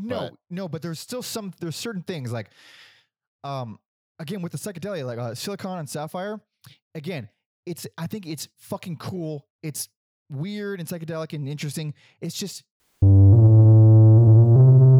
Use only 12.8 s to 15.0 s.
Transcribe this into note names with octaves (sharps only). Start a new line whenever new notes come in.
G2
A#2
A2
A#2
A2
A#2
C3